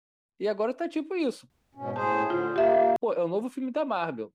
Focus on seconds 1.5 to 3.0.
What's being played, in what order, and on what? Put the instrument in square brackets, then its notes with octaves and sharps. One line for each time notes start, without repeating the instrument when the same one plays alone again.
[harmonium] G#2 B2 C#4
[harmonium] A2 G#4 C5 [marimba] A5
[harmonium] D3 [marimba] F4
[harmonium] A#3 [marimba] G4 E5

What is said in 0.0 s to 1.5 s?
E agora tá tipo isso.